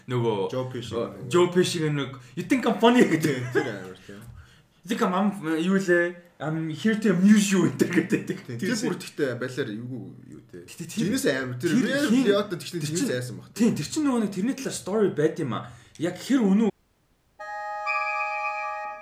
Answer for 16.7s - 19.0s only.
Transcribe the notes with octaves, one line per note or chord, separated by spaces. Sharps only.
D#5 G#5
D6 D7 D#7